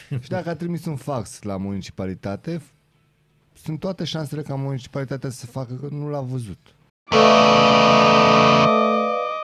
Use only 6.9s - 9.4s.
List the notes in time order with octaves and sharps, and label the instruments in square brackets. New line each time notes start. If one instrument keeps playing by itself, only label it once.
[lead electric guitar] E2 C#3 [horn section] A3 [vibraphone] B4 D5 F5 [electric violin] D#5 D6